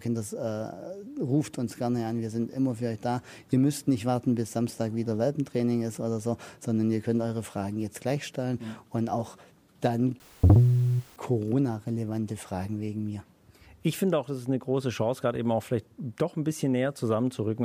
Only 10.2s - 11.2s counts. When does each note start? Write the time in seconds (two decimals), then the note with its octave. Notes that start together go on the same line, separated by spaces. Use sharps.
10.43 F#2
10.50 G#2
10.56 B2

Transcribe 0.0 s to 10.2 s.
Kinder, äh, ruft uns gerne an. Wir sind immer für euch da. Ihr müsst nicht warten, bis Samstag wieder Welpentraining ist oder so, sondern ihr könnt eure Fragen jetzt gleich stellen ja. und auch dann